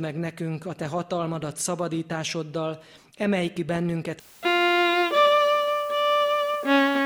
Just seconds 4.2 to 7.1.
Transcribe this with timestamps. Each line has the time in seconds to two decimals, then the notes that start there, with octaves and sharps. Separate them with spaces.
4.43 F4
5.13 D5
5.91 D5
6.66 C#4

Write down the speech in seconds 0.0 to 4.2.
meg nekünk a te hatalmadat szabadításoddal, emelj ki bennünket